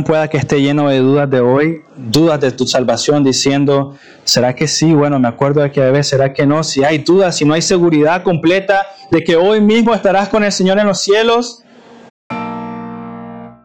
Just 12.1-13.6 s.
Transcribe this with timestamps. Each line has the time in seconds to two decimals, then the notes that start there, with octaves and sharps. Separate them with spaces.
12.30 B1 A#3 A5 E6 D7